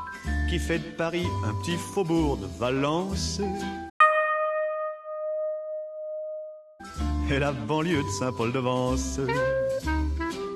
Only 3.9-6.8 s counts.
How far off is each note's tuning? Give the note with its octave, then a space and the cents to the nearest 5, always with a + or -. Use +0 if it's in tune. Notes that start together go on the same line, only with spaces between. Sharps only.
D#5 -10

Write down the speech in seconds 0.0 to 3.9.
qui fait de Paris un petit faubourg de Valence